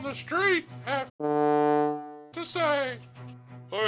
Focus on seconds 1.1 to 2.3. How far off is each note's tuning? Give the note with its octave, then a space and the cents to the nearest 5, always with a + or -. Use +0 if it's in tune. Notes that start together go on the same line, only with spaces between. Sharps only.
D3 +20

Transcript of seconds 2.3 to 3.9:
to say. I